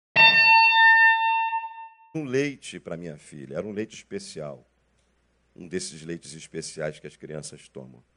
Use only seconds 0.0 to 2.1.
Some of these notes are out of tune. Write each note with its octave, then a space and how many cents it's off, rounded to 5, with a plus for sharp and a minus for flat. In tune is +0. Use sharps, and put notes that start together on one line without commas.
A5 +45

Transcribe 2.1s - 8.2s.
um leite para minha filha. Era um leite especial. Um desses leites especiais que as crianças tomam.